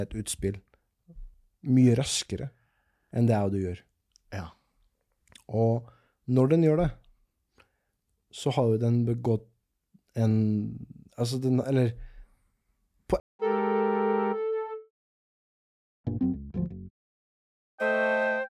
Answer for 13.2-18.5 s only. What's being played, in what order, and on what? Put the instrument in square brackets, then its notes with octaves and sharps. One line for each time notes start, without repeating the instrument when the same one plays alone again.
[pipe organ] G#3 G4 A#4 [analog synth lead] A4
[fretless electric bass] A1 G2 A#2
F#1 F#2 C4
C#2
D#1 G#1 D2 F3
F#1
[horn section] A3 D#5 [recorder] C5 [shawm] G5